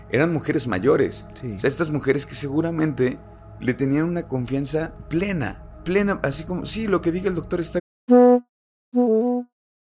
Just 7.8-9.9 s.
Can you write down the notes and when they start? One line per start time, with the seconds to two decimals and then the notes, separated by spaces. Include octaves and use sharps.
8.09 B3
8.94 B3
9.07 A3
9.21 B3